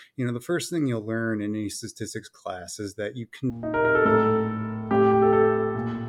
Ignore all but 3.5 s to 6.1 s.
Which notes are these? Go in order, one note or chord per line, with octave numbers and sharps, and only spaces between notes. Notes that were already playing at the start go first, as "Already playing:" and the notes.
Already playing: A#2
D#4
A#4
A#4
A4
A2 A4
A2 G4
G4
A4
A4
A#2